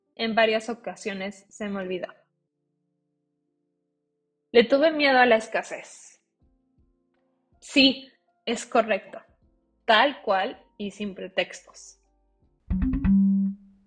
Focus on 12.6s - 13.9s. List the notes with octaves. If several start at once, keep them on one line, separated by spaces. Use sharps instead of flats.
F#3
C4
C#4
G3